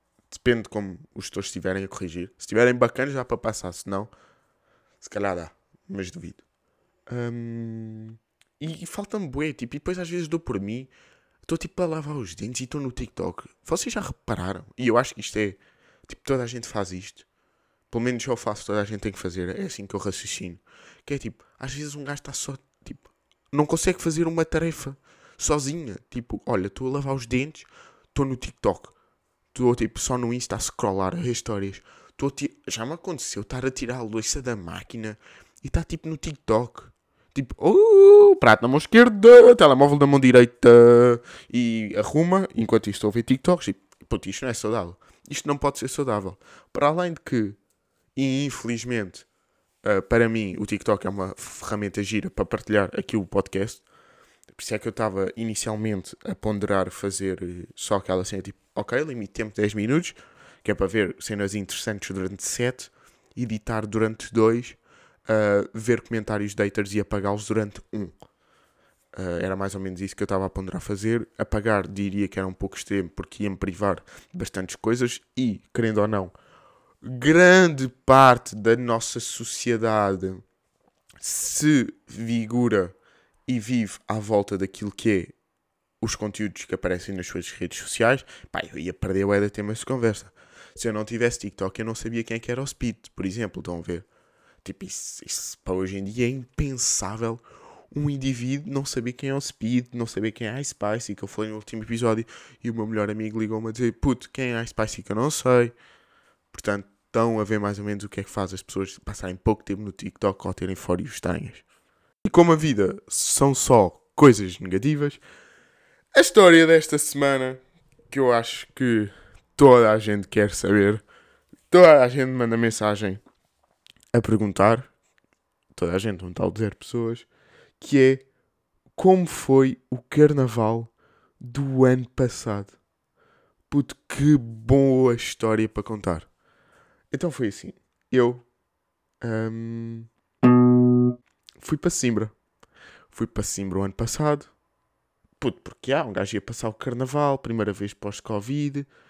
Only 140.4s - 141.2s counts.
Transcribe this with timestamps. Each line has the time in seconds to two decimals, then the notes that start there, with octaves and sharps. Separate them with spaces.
140.44 B2